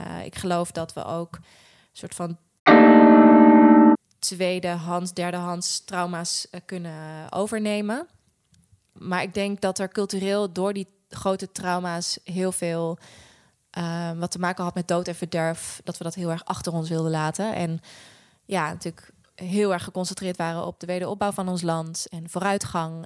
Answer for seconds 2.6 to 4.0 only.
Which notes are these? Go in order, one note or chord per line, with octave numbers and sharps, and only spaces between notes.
A3 A#3 D4 D#4 G4 F#5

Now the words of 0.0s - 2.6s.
ik geloof dat we ook een soort van